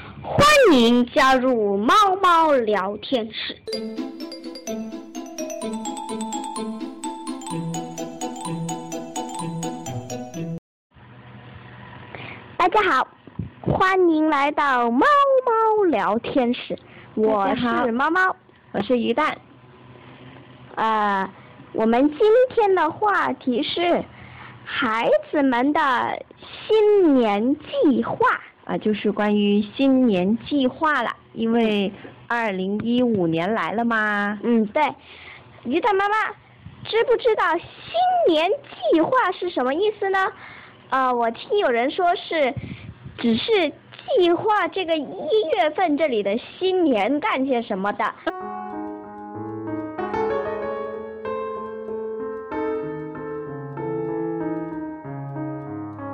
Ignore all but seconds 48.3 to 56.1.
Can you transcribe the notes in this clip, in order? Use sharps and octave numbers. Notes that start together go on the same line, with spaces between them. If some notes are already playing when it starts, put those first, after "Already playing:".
Already playing: F#4
G#3
D#4
G#3
A2
D#4
G#3 F#4
A4
G#3 C#5
D#5
A3 C#5
A3
A3 C5
A3
A3
C4
D#4 A4
D#3
C4 A4
C#3
E3 A4
E3
D#4
D#4
C#3
D#4
G#2
C#4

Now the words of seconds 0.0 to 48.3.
欢迎加入猫猫聊天室。大家好，欢迎来到猫猫聊天室。我是猫猫。我是鱼蛋。呃，我们今天的话题是孩子们的新年计划。啊，就是关于新年计划了，因为二零一五年来了嘛。嗯，对，鱼蛋妈妈，知不知道新年计划是什么意思呢？呃，我听有人说是，只是计划这个一月份这里的新年干些什么的。